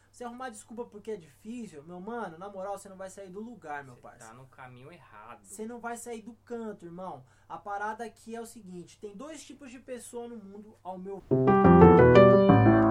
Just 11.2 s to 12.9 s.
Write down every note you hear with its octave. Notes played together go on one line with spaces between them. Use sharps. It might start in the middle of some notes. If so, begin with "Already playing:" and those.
C3
G3 G4
F2 G4
E2 A4
B2 B4
G3 D5
G3
A1
A2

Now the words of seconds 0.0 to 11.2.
Você arrumar desculpa porque é difícil. Meu mano, na moral, você não vai sair do lugar, meu Você parceiro. tá no caminho errado. Você não vai sair do canto, irmão. A parada aqui é o seguinte: tem dois tipos de pessoa no mundo, ao meu